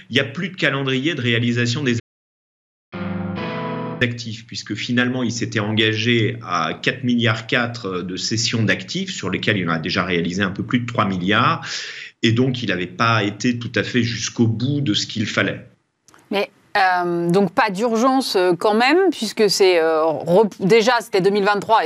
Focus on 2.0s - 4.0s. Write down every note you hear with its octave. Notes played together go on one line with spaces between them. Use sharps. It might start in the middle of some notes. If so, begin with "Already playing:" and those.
G2 F3
B2 E3 A3 E4 B4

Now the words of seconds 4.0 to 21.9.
actifs, puisque finalement, il s'était engagé à 4 milliards 4 de cessions d'actifs, sur lesquels il en a déjà réalisé un peu plus de 3 milliards, et donc il n'avait pas été tout à fait jusqu'au bout de ce qu'il fallait. Mais euh, donc pas d'urgence euh, quand même, puisque c'est euh, déjà c'était 2023